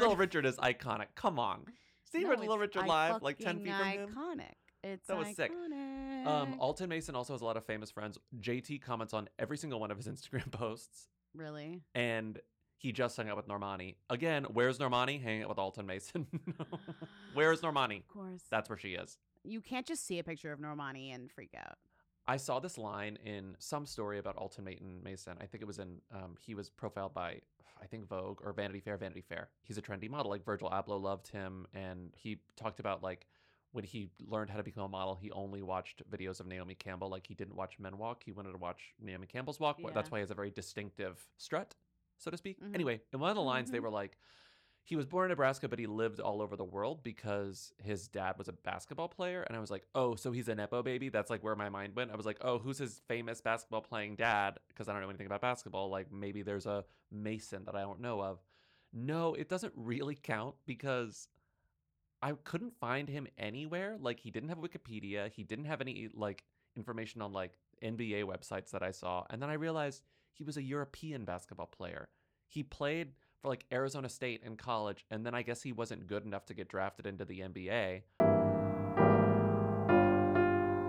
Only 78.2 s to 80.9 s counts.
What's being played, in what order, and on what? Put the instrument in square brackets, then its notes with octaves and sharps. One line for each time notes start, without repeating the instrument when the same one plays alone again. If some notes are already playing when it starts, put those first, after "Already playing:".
Already playing: [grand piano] G#1 G2 E3 A#3 E4
G#1 G#2 E3 G3 A#3 G4
G1 G2 G3 F4
F4